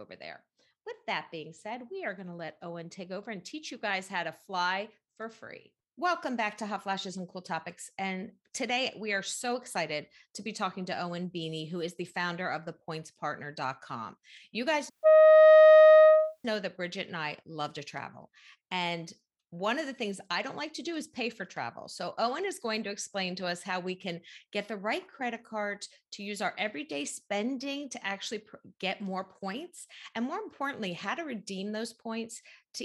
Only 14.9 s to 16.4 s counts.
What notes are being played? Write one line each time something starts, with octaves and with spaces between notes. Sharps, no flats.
D#5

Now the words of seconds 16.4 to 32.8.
know that Bridget and I love to travel. And one of the things I don't like to do is pay for travel. So Owen is going to explain to us how we can get the right credit cards to use our everyday spending to actually pr- get more points. And more importantly, how to redeem those points to